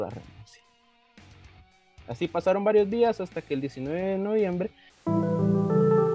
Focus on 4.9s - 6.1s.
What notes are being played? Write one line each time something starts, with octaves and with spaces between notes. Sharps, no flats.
A2 E3 G3 E4
B4
A2 E3 G3 G4
G4
C#3 E3 G3 A4
A4
A4
G4